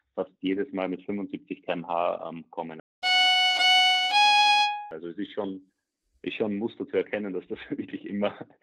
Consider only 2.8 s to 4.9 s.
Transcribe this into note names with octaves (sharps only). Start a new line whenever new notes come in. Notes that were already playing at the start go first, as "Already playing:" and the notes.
F#5
F#5
G#5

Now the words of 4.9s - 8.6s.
Also es ist schon, ist schon ein Muster zu erkennen, dass das wirklich immer